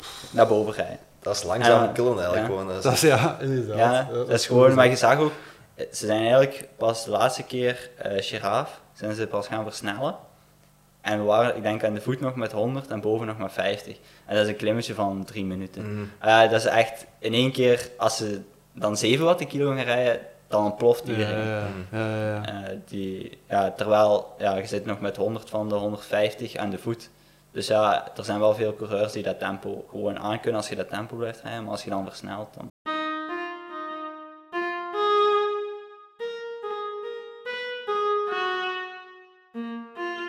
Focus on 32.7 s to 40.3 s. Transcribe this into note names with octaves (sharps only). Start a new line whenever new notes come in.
D#4
F4
D#4
F4
G#4
A#4
G#4
A#4
B4
G#4
F#4
A#3
F4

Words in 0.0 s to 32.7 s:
naar boven rijden. Dat is langzaam killen eigenlijk ja. gewoon. Dat is- Dat is ja, inderdaad. Ja, dat is gewoon, maar je zag ook, ze zijn eigenlijk pas de laatste keer eh Giraffe, zijn ze pas gaan versnellen. En we waren, ik denk aan de voet nog met 100 en boven nog maar 50. En dat is een klimmetje van 3 minuten. Mhm. Eh, dat is echt in één keer, als ze dan 7 watt de kilo gaan rijden, dan ontploft Ja, iedereen. ja, ja, ja. Eh, die, ja, terwijl ja, je zit nog met 100 van de 150 aan de voet. Dus ja, er zijn wel veel coureurs die dat tempo gewoon aankunnen als je dat tempo blijft rijden. Maar als je dan versnelt, dan...